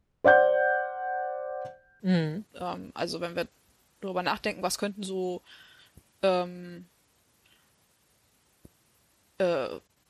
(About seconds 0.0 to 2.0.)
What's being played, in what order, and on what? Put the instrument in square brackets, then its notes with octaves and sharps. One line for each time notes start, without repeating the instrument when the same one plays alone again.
[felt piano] C5 D5 F#5 G6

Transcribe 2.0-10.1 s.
Mhm. Ähm, also wenn wir darüber nachdenken, was könnten so ähm, äh,